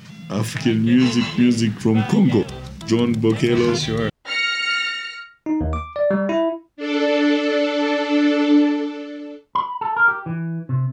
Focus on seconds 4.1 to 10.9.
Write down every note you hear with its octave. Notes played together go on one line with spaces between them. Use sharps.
F6 A#6 C#7
D#4
D#2
D6
D5
G3
E4
D4 A4
B5
A4
A#4
G4
E3
C3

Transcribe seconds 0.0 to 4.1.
African music, music from Congo. John Bokelo, sure.